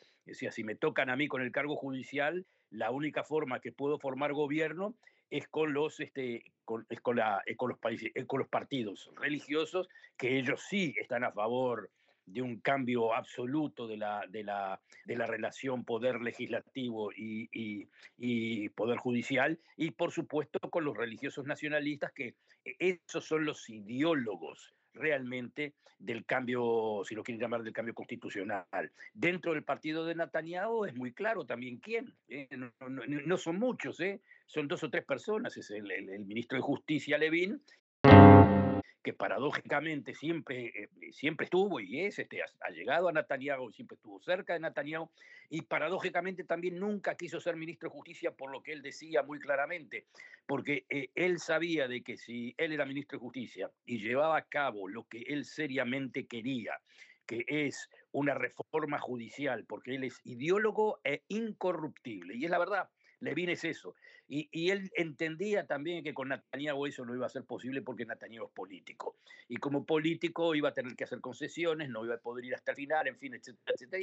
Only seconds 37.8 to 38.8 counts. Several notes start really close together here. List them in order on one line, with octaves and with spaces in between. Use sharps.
C#3 C4 G2